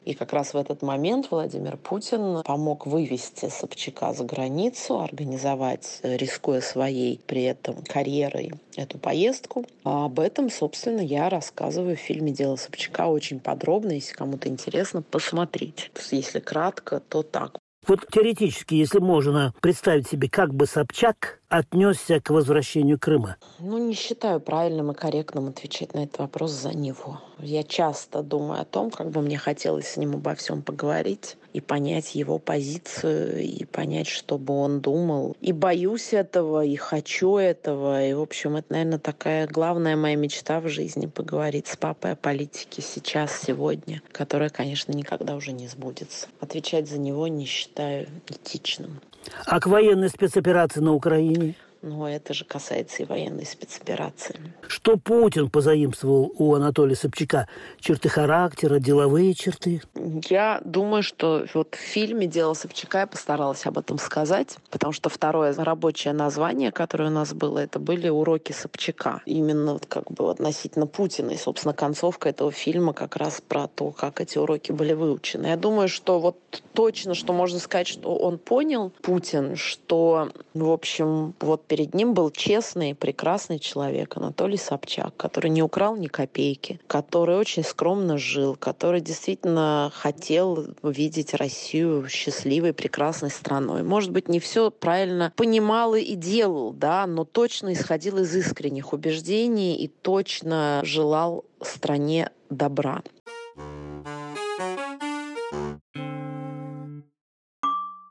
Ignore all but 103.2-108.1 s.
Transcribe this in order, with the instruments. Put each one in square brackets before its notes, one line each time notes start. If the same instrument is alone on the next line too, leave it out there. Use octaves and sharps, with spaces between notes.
[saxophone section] A#4
D2
D3
G#4
F#3
C#4
D4
A#4
D2
[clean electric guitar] D3 [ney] C4
[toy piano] D6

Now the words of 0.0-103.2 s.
И как раз в этот момент Владимир Путин помог вывести Собчака за границу, организовать, э, рискуя своей при этом карьерой, эту поездку. А об этом, собственно, я рассказываю в фильме «Дело Собчака» очень подробно. Если кому-то интересно, посмотрите. Если кратко, то так. Вот теоретически, если можно представить себе, как бы Собчак отнесся к возвращению Крыма? Ну, не считаю правильным и корректным отвечать на этот вопрос за него. Я часто думаю о том, как бы мне хотелось с ним обо всем поговорить и понять его позицию, и понять, что бы он думал. И боюсь этого, и хочу этого. И, в общем, это, наверное, такая главная моя мечта в жизни— поговорить с папой о политике сейчас, сегодня, которая, конечно, никогда уже не сбудется. Отвечать за него не считаю этичным. А к военной спецоперации на Украине? Oui. Но это же касается и военной спецоперации. Что Путин позаимствовал у Анатолия Собчака? Черты характера, деловые черты? Я думаю, что вот в фильме «Дело Собчака» я постаралась об этом сказать, потому что второе рабочее название, которое у нас было, это были «Уроки Собчака». Именно вот как бы относительно Путина. И, собственно, концовка этого фильма как раз про то, как эти уроки были выучены. Я думаю, что вот точно, что можно сказать, что он понял, Путин, что, в общем, вот перед ним был честный, прекрасный человек, Анатолий Собчак, который не украл ни копейки, который очень скромно жил, который действительно хотел видеть Россию счастливой, прекрасной страной. Может быть, не все правильно понимал и делал, да, но точно исходил из искренних убеждений и точно желал стране добра.